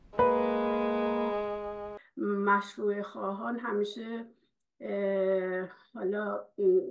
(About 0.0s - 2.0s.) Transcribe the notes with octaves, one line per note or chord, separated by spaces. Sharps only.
G#3 A#3 B4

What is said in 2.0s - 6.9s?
مشروع خواهان همیشه حالا